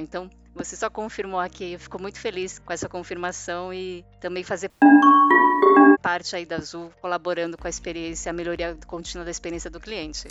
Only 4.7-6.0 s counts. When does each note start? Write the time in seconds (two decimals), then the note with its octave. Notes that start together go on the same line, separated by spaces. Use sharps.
4.82 D4
5.02 C#6
5.30 F4
5.62 G4
5.76 D4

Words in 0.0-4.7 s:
Então você só confirmou aqui, eu fico muito feliz com essa confirmação e também fazer